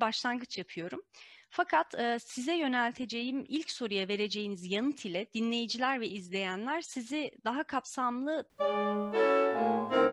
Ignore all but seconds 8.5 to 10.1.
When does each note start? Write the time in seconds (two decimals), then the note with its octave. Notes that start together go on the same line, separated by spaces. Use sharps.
8.59 G#3 D5
9.13 C#4 E4 F#4 A4
9.53 A2 G#3 A#3
9.91 D2 D#3 B3 C4 E4 A#4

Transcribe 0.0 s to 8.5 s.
başlangıç yapıyorum. Fakat e, size yönelteceğim ilk soruya vereceğiniz yanıt ile dinleyiciler ve izleyenler sizi daha kapsamlı